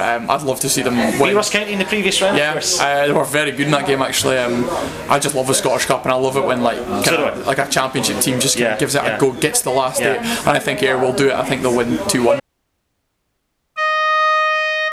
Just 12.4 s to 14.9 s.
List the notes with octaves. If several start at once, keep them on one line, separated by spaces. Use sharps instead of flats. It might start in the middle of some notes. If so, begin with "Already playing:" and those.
D#5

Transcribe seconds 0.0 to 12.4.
Um, I'd love to see them win. Ross County in the previous round. Yeah, uh, they were very good in that game actually. Um, I just love the Scottish Cup, and I love it when like So kinda- do I. like a championship team just Yeah, gives it a go, gets the last eight, and I think Ayr will do it. I think they'll win two one.